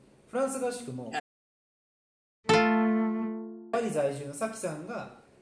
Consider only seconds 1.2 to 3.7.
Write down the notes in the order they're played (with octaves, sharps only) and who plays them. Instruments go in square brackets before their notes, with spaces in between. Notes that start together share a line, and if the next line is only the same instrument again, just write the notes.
[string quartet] A3 [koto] F4 A4